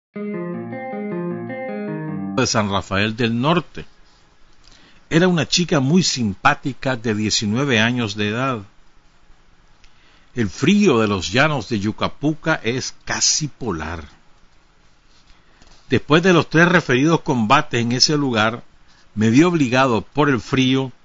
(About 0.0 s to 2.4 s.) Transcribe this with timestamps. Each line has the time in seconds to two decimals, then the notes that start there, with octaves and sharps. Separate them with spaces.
0.16 G#3
0.34 F3
0.54 A#2
0.72 C4
0.93 G#3
1.12 F3
1.31 A#2
1.49 C4
1.69 G#3
1.88 D#3
2.08 G2